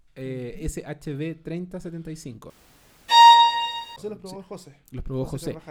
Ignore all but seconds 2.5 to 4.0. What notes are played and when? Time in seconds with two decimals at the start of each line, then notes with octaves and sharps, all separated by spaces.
3.10 A#5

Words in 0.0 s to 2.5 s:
eh, SHB 3075.